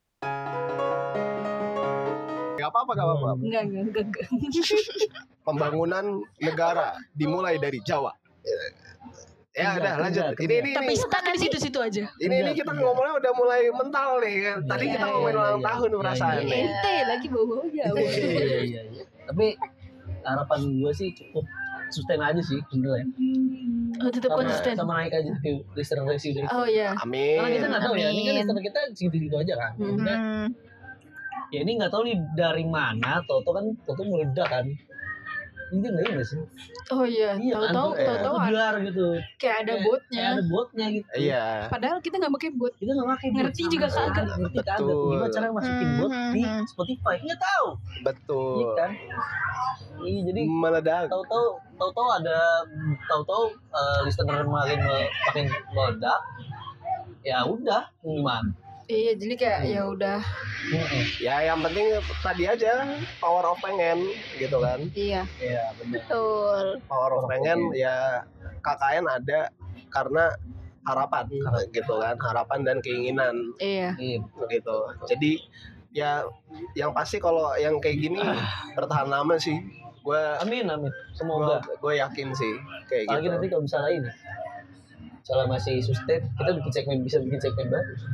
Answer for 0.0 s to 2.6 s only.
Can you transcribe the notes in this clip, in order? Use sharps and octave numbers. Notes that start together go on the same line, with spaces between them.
C#3 G#5
C#3
B4
C#3
C#5
B4
C#3
G#3 D#5
G#3
D#5
G#3
C#5
C#3
D#4 A4
D#4
B4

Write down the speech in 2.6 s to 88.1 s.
Nggak apa apa nggak apa apa Enggak enggak enggak, enggak. pembangunan negara dimulai dari Jawa. Ya Enggak, udah lanjut. enggak, ini ini. Tapi stuck di situ-situ aja. Ini, ini kita ngomongnya udah mulai mental nih. Kan. Tadi Iya, kita iya, ngomongin iya, ulang iya. tahun Iya, perasaan iya, nih. Ente lagi bawa-bawa Jawa iya iya iya tapi harapan gue sih cukup sustain aja sih sebenarnya. Oh tetap sama, konsisten. sama naik aja ke listener ratio dari Oh iya. Amin. karena kita nggak tahu ya ini kan listener kita segitu-gitu aja kan. Hmm. ya ini nggak tahu nih dari mana Toto kan Toto meledak kan ini nggak iya nggak sih Oh iya Iya kan? Tahu-tahu Iya. Tahu-tahu ada- biar gitu kayak ada botnya kayak ada botnya gitu Iya. Padahal kita gak pakai bot kita nggak pakai bot Ngerti juga kagak. ngerti kagak Betul. gimana cara masukin bot di Spotify nggak tahu iya Betul. kan iya jadi Meledak. tahu-tahu tahu-tahu ada tahu-tahu eh, listener makin makin meledak ya udah gimana Iya jadi kayak ya udah Ya yang penting tadi aja power of pengen gitu kan. Iya ya benar Betul. Power of pengen ya KKN ada karena harapan gitu kan. Harapan dan keinginan Iya iya gitu. Jadi ya yang pasti kalau yang kayak gini bertahan lama sih. Gue amin amin semoga gue yakin sih kayak apalagi gitu. nanti kalau misalnya ini misalnya masih sustain kita bikin segmen bisa bikin segmen baru